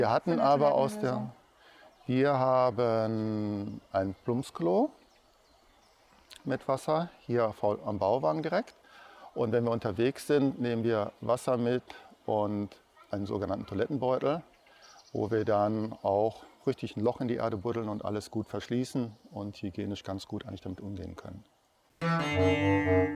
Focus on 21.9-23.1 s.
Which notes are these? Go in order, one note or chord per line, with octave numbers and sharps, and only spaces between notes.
E3
D3
F#2
D3
G2
F#2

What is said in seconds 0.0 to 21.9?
Wir hatten aber aus der. Wir haben ein Plumpsklo mit Wasser hier am Bauwagen direkt. Und wenn wir unterwegs sind, nehmen wir Wasser mit und einen sogenannten Toilettenbeutel, wo wir dann auch richtig ein Loch in die Erde buddeln und alles gut verschließen und hygienisch ganz gut eigentlich damit umgehen können.